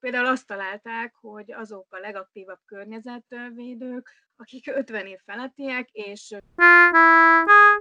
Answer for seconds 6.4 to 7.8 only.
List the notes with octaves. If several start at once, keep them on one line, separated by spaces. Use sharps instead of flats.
F4
E4
G#4